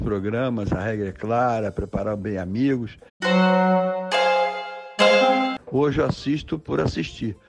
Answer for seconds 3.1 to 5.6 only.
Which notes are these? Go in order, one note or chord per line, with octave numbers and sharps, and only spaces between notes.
F#3 F#4 C5 F#5
G#4 C5 F5
G#3 G#4 C5 F5
C4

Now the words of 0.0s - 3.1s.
programas, a regra é clara, preparar bem amigos.